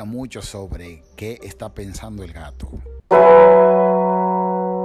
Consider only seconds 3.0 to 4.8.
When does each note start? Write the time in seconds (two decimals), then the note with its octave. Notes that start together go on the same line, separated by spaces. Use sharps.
3.11 F#3 B4 E5 G#5